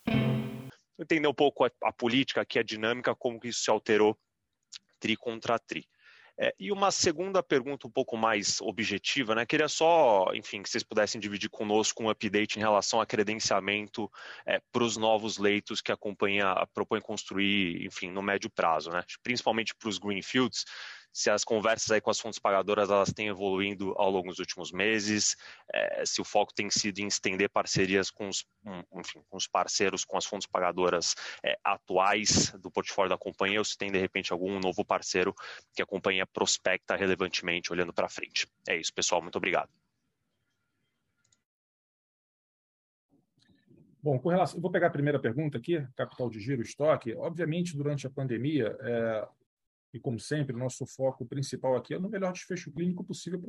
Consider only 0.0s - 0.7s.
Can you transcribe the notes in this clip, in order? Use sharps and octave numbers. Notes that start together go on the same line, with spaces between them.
C3 A3 A#3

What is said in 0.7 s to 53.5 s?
Entender um pouco a, a política aqui, a dinâmica, como que isso se alterou tri contra tri. É, e uma segunda pergunta um pouco mais objetiva, né? Queria só, enfim, que vocês pudessem dividir conosco um update em relação a credenciamento é, para os novos leitos que a companhia propõe construir, enfim, no médio prazo, né? Principalmente para os greenfields se as conversas aí com as fontes pagadoras elas têm evoluído ao longo dos últimos meses, é, se o foco tem sido em estender parcerias com os, enfim, com os parceiros, com as fontes pagadoras é, atuais do portfólio da companhia, ou se tem de repente algum novo parceiro que a companhia prospecta relevantemente olhando para frente. É isso, pessoal, muito obrigado. Bom, com relação, vou pegar a primeira pergunta aqui, capital de giro, estoque. Obviamente, durante a pandemia, é, e como sempre, o nosso foco principal aqui é no melhor desfecho clínico possível para